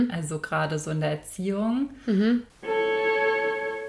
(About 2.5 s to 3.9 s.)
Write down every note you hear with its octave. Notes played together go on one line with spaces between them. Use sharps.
A4 C#5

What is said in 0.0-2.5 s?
Mhm. Also gerade so in der Erziehung, mhm.